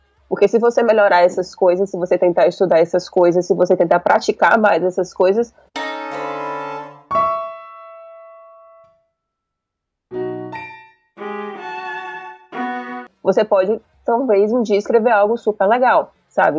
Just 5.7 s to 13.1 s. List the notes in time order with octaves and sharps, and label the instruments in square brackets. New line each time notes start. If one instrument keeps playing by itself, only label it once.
[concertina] C#4 A4 A5 [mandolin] D#4
[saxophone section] D3 [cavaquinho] F4 C5 B5
[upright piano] E5 C#6
[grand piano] B2 F#3 D#4 F#4
A5 A#6 D7
[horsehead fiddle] G#3 G4
F#4 A5
B3 F#4